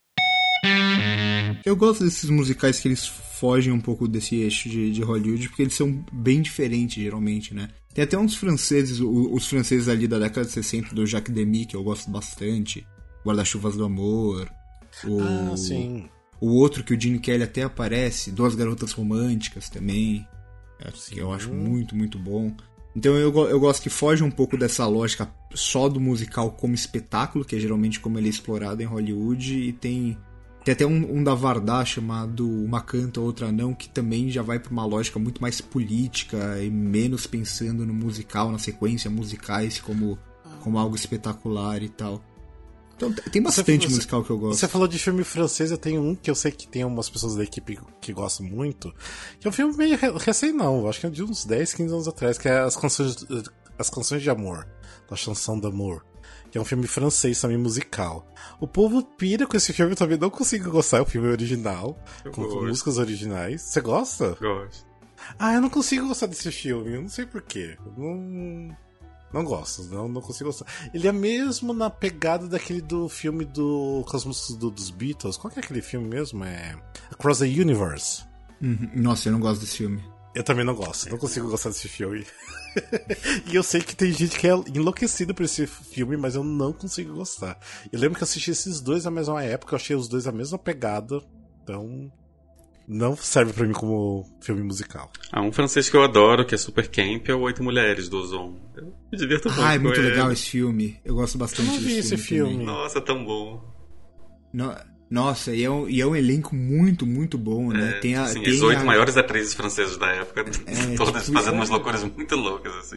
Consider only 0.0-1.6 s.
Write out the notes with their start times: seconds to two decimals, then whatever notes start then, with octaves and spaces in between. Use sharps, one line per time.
0.18 F#5
0.64 G3
0.98 G#2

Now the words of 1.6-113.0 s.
Eu gosto desses musicais que eles fogem um pouco desse eixo de, de Hollywood, porque eles são bem diferentes, geralmente, né? Tem até uns franceses, os franceses ali da década de 60, do Jacques Demy, que eu gosto bastante. Guarda-chuvas do Amor. O, Ah, sim. o outro que o Gene Kelly até aparece, Duas Garotas Românticas também. é, Que eu acho muito, muito bom. Então eu, eu gosto que foge um pouco dessa lógica só do musical como espetáculo, que é geralmente como ele é explorado em Hollywood, e tem, tem até um, um da Vardar chamado Uma Canta, Outra Não, que também já vai para uma lógica muito mais política e menos pensando no musical, na sequência musicais como, como algo espetacular e tal. Então tem bastante você- musical que eu gosto. Você falou de filme francês, eu tenho um que eu sei que tem umas pessoas da equipe que gostam muito, que é um filme meio re- recém não, acho que é de uns 10, 15 anos atrás, que é As Canções, As Canções de Amor, da Chanson d'Amour, que é um filme francês também musical. O povo pira com esse filme, eu também não consigo gostar, é um filme original, Eu com, com gosto. músicas originais. Você gosta? Gosto. Ah, eu não consigo gostar desse filme, eu não sei porquê. Não. Não gosto, não, não consigo gostar. Ele é mesmo na pegada daquele do filme do. com as músicas do- dos Beatles. Qual que é aquele filme mesmo? É. Across the Universe. Uhum. Nossa, eu não gosto desse filme. Eu também não gosto, não consigo gostar desse filme. e eu sei que tem gente que é enlouquecida por esse filme, mas eu não consigo gostar. Eu lembro que eu assisti esses dois na mesma época, eu achei os dois a mesma pegada, então. Não serve pra mim como filme musical. Ah, um francês que eu adoro, que é super camp, é o Oito Mulheres, do Ozon. Eu me divirto muito Ah, é muito ele. legal esse filme. Eu gosto bastante Eu não vi desse esse filme. filme. Nossa, tão bom. No- Nossa, e é, um, e é um elenco muito, muito bom, né? É, tem a, assim, tem as oito a- maiores atrizes francesas da época, todas tipo, fazendo é- umas loucuras muito loucas, assim.